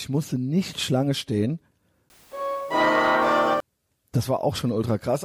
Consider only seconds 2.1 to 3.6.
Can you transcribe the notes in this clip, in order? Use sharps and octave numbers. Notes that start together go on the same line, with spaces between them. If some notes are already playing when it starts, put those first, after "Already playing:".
C#5
A#1 C3 D#3 D#5 B5
D5 G5